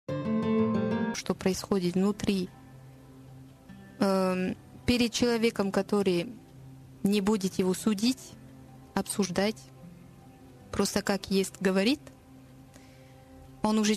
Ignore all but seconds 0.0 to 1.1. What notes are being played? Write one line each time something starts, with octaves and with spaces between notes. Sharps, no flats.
D3 C5
A3
A3
A#2
G3
A#3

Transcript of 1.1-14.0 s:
что происходит внутри, э, перед человеком, который не будет его судить, обсуждать, просто как есть говорит, он уже